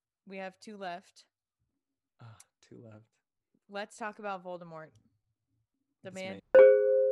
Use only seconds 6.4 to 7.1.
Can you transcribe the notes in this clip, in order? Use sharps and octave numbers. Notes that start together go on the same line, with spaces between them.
G#4 C5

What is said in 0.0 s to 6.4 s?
We have two left. Ah, two left. Let's talk about Voldemort, the man.